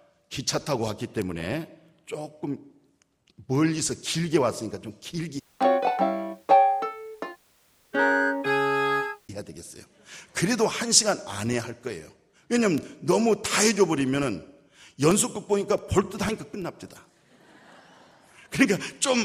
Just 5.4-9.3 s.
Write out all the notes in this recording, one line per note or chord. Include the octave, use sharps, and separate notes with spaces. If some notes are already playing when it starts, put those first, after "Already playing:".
C4 C#4 F4 F#4 C#5
B4 F#5 A5
G3 C#4 E4 F5
G#4 C#5 G5 A5
A4
F4
C#4 G#4 A#4 F#6 G6
C#3 G#4 A5 E6 G#6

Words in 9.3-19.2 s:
해야 되겠어요. 그래도 한 시간 안에 할 거예요. 왜냐면 너무 다 해줘 버리면은 연속극 보니까 볼듯 하니까 끝납니다. 그러니까 좀